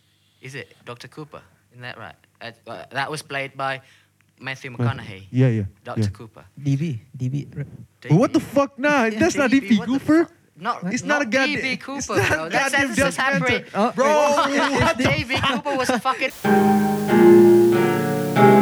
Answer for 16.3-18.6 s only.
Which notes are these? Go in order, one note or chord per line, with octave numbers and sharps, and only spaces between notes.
G#2 D#3 G3
A#2 F3 G#3
D3 F#3 A#3
C3 E3 G#3 C#4